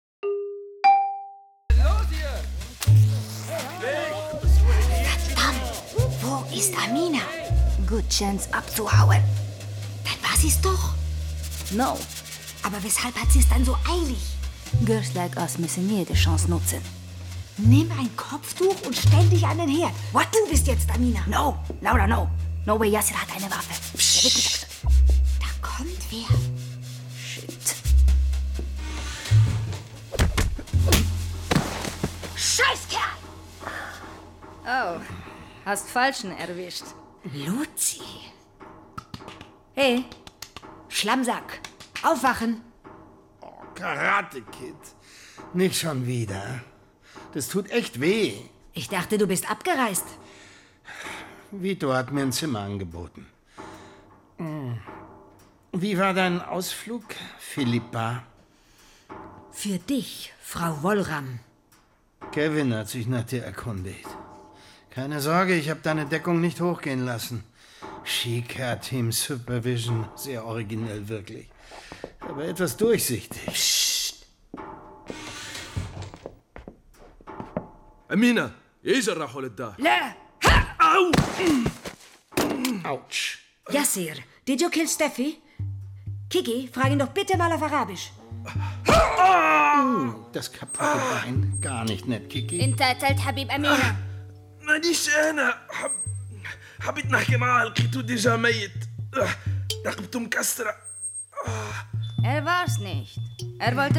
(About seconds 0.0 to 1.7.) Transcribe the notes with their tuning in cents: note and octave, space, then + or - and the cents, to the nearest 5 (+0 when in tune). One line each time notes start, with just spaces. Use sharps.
G#4 -45
G5 +10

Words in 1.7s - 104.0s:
ist los hier? Verdammt! Wo ist Amina? Good chance abzuhauen. Dann war sie's doch. No. Aber weshalb hat sie es dann so eilig? Girls like us müssen jede Chance nutzen. Nimm ein Kopftuch und stell dich an den Herd. What? Du bist jetzt Amina. No, Laura, no. No way, Yassir hat eine Waffe. Nicht Da kommt wer. Oh, hast Falschen erwischt. Luzi. Hey, Schlammsack. Aufwachen. Karate Kid. Nicht schon wieder. Das tut echt weh. Ich dachte, du bist abgereist. Vito hat mir ein Zimmer angeboten. Hm. Wie war dein Ausflug, Philippa? Für dich, Frau Wollram. Kevin hat sich nach dir erkundigt. Keine Sorge, ich habe deine Deckung nicht hochgehen lassen. Chica Team Supervision, sehr originell wirklich. Aber etwas durchsichtig. أمينة ايش راحوا للدار؟ لا أو Autsch. Yassir, did you kill Steffi? Kiki, frag ihn doch bitte mal auf Arabisch. Das kaputte Bein. Gar nicht nett, Kiki. انت قتلت حبيب أمينة مانيش أنا حب... حبيت نحكي معاه لقيته ديجا ميت آه، رقبته مكسرة Er war's nicht. Er wollte